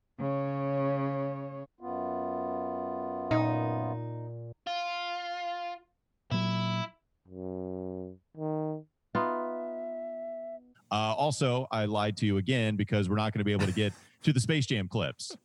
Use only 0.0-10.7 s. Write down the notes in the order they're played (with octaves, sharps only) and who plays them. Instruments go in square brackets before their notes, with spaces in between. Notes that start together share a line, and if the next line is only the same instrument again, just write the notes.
[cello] C#3 C#5
[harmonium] F#2 B3 F4
[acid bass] A#2 [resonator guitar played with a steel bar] D#4
[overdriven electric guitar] F4
[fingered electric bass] A#2 F#3 [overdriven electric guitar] E4
[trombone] F#2
D#3
[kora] B3 D#4 F4 [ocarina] E5